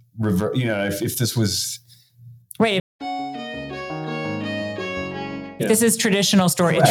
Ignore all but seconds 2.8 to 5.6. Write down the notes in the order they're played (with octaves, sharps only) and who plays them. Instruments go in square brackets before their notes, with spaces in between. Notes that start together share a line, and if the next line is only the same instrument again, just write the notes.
[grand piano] C#4 [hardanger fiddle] F#5
[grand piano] C#3
[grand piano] A#3 [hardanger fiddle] D#5
[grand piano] C#2
[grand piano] F#4 [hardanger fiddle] C#5
[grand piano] D#3
[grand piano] A#3 [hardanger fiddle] C#5
[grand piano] G#2
[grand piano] C#4 [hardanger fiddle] D#5
[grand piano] F#2
[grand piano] F#3 [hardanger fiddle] C#5
[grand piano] F#1
[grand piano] G#3 [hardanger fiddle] C#4
[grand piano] F#2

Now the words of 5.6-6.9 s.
If this is traditional story, Correct.